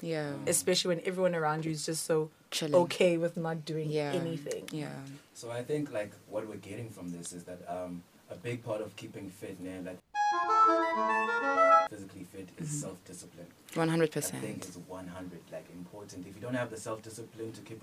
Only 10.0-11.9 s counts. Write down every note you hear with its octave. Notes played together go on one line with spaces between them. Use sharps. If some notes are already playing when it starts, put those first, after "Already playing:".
G#5
F4
A4
E4
B5
A3
A5
A#4
C#4
E5
G#5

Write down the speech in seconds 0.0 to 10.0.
Yeah. Especially when everyone around you is just so Chilling. okay with not doing Yeah. anything. Yeah. So I think like what we're getting from this is that um, a big part of keeping fit, man, like